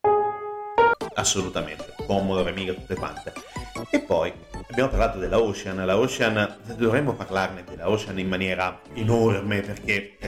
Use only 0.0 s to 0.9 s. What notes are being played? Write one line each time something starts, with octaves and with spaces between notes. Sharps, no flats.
G#4
A#4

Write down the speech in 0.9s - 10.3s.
assolutamente, Commodore, Amiga, tutte quante. E poi abbiamo parlato della Ocean, la Ocean, dovremmo parlarne della Ocean in maniera enorme perché è